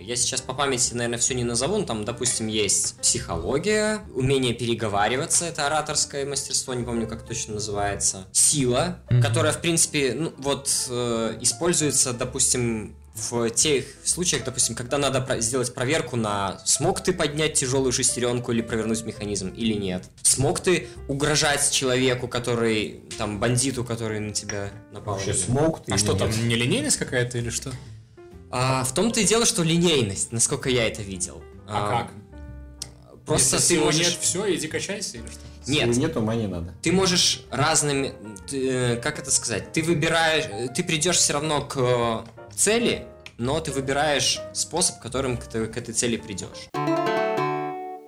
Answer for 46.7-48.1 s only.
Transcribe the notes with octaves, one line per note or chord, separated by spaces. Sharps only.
D3 F#4
E4
F4
F#3 A3
F#4
D3 F#4